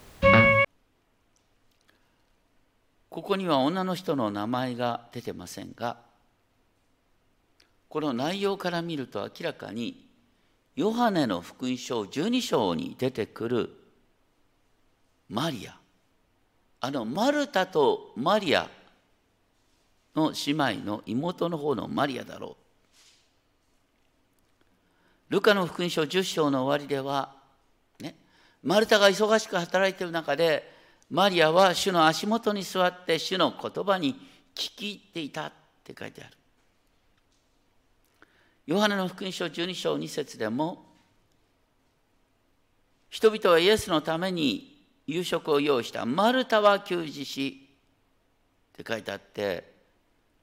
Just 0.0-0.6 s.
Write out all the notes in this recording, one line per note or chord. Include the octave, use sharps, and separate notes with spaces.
G2 C#5
A2
A2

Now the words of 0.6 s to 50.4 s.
ここには女の人の名前が出てませんが、この内容から見ると明らかに、ヨハネの福音書12章に出てくる マリア、あのマルタとマリアの姉妹の妹の方のマリアだろう。ルカの福音書10章の終わりでは、ね、マルタが忙しく働いている中で、マリアは主の足元に座って主の言葉に聞き入っていたって書いてある。ヨハネの福音書12章2節でも、人々はイエスのために夕食を用意した。マルタは給仕し、って書いてあって、